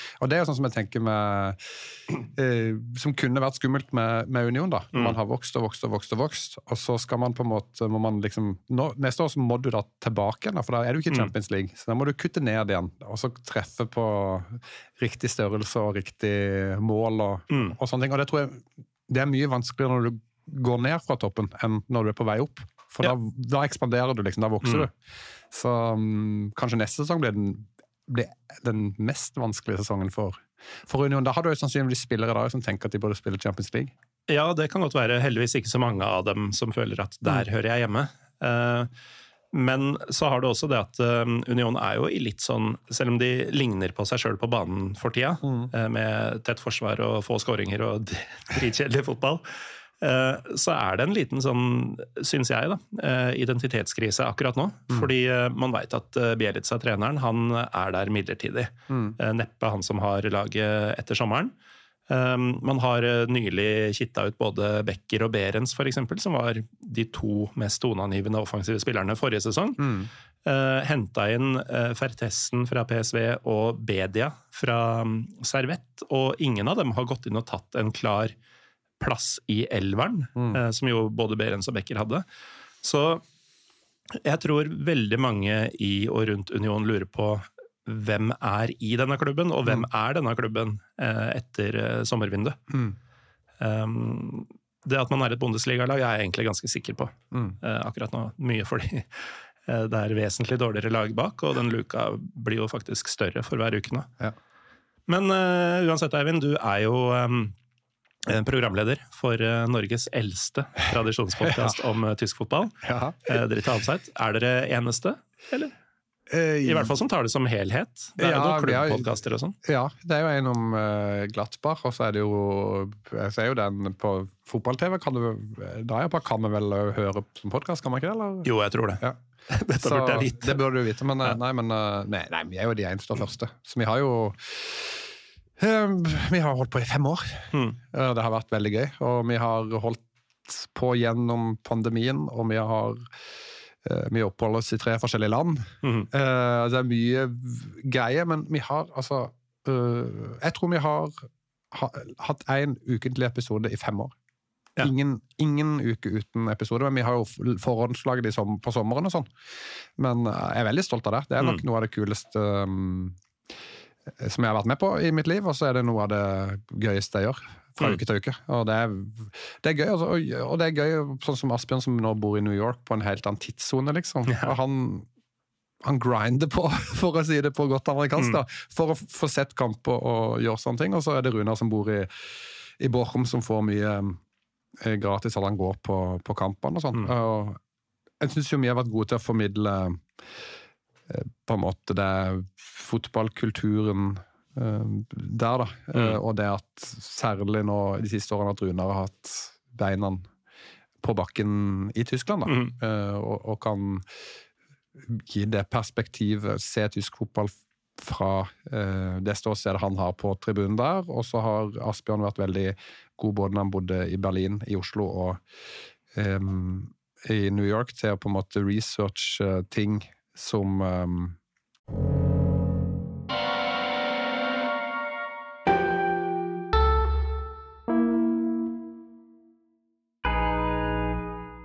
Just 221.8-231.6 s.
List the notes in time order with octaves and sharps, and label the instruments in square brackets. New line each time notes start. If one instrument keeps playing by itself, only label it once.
[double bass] F1 C#3
[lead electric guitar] B3 C4 [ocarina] D5 [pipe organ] F5 A#5 C#6
[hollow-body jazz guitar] F3 F#4 G4 [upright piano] G5 G6
[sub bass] C#2 [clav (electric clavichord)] A4
[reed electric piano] A#3 E4
[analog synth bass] A#1 [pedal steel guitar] D#4 G#4 B4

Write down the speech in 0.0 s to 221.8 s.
Og det er jo sånn som jeg tenker med eh, Som kunne vært skummelt med, med Union, da. Mm. Man har vokst og vokst og vokst, og vokst, og så skal man på en måte må man liksom, nå, Neste år så må du da tilbake igjen, da, for da er du ikke i Mm. Champions League. Så da må du kutte ned igjen, og så treffe på riktig størrelse og riktig mål og, Mm. og sånne ting. Og det tror jeg det er mye vanskeligere når du går ned fra toppen, enn når du er på vei opp. For Ja. da, da ekspanderer du, liksom. Da vokser Mm. du. Så um, kanskje neste sesong blir den, blir den mest vanskelige sesongen for, for Union. Da har du jo sannsynligvis spillere da som tenker at de burde spille Champions League. Ja, det kan godt være. Heldigvis ikke så mange av dem som føler at der hører jeg hjemme. Eh, Men så har du også det at eh, Union er jo i litt sånn Selv om de ligner på seg sjøl på banen for tida, mm. med tett forsvar og få skåringer og dritkjedelig fotball, eh, så er det en liten sånn, syns jeg, da, eh, identitetskrise akkurat nå. Fordi eh, man veit at eh, Bielitsa, treneren, han er der midlertidig. Mm. Neppe han som har laget etter sommeren. Um, man har eh, nylig kitta ut både Becker og Berens, eksempel, som var de to mest toneangivende offensive spillerne forrige sesong. Mm. Henta inn uh, Fertessen fra PSV og Bedia fra um, Servett, og ingen av dem har gått inn og tatt en klar plass i elveren, eh, som jo både Berens og Becker hadde. Så jeg tror veldig mange i og rundt Union lurer på hvem er i denne klubben, og hvem er denne klubben eh, etter eh, sommervinduet. Um, det at man er et bondesligalag, er jeg egentlig ganske sikker på eh, akkurat nå. Mye fordi eh, det er vesentlig dårligere lag bak, og den luka blir jo faktisk større for hver uke nå. Ja. Men uh, uansett, Eivind, du er jo um, programleder for eh, Norges eldste tradisjonspodkast om eh, tysk fotball. Ja. Tar Halbseit. Er dere eneste, eller? I hvert fall som tar det som helhet. Det er jo Ja, noen vi klubbpodkaster og sånn. Ja, det er jo en om uh, Glattbach, og så er det jo Jeg ser jo den på fotball-TV. kan du- Da jeg på, kan vi vel høre som podkast, kan man ikke det? eller? Jo, jeg tror det. Ja. Dette burde jeg vite. Det burde du vite, men, eh, nei, men eh, nei, nei, vi er jo de eneste og første. Så vi har jo eh, Vi har holdt på i fem år. Mm. Det har vært veldig gøy. Og vi har holdt på gjennom pandemien, og vi har eh, vi oppholder oss i tre forskjellige land. Eh, Det er mye greie, greier, men vi har altså Jeg tror vi har ha, hatt én ukentlig episode i fem år. Ja. Ingen, ingen uke uten episode, men vi har jo forhåndslaget som, på sommeren og sånn. Men jeg er veldig stolt av det. Det er nok Mm. noe av det kuleste um, som jeg har vært med på i mitt liv, og så er det noe av det gøyeste jeg gjør. Fra Mm. uke til uke. Og det er, det er gøy. Altså, og, og det er gøy, sånn som Asbjørn som nå bor i New York, på en helt annen tidssone, liksom. Og han, han grinder på, for å si det på godt amerikansk, da, for å få sett kamper og gjøre sånne ting. Og så er det Runar som bor i, i Borchum, som får mye eh, gratis at han går på, på kampene og sånn. Og jeg syns jo vi har vært gode til å formidle eh, på en måte det fotballkulturen eh, der, da. Eh, Og det at særlig nå de siste årene at Runar har hatt beina på bakken i Tyskland, da. Eh, Og, og kan gi det perspektivet, se tysk fotball fra det ståstedet han har på tribunen der. Og så har Asbjørn vært veldig god både når han bodde i Berlin, i Oslo og um, i New York, til å på en måte researche ting som em,